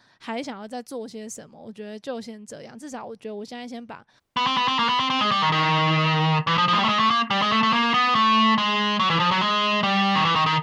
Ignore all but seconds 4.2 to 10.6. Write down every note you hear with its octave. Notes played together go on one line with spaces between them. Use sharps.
B3
C4
B3
C4
A#3
B3
C4
C4
G#3
G3
D#3
D#3
E3
F3
F3
G#3
G3
A3
G#3
A3
A#3
G3
G#3
A3
A3
A#3
B3
A3
G#3
F#3
E3
F3
F#3
G#3
G3
D#3
E3
D#3
D#3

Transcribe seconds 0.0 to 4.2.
还想要再做些什么。我觉得就先这样，至少我觉得我现在先把